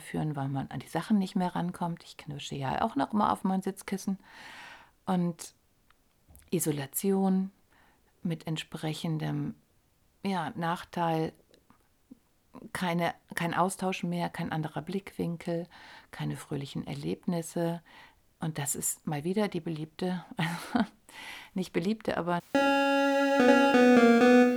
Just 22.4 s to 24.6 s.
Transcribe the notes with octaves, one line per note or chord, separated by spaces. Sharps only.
C#4
B3
C#4
B3
A#3
B3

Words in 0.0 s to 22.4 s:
führen, weil man an die Sachen nicht mehr rankommt. Ich knirsche ja auch noch immer auf mein Sitzkissen. Und Isolation, mit entsprechendem ja, Nachteil keine, kein Austausch mehr, kein anderer Blickwinkel, keine fröhlichen Erlebnisse. Und das ist mal wieder die beliebte, nicht beliebte, aber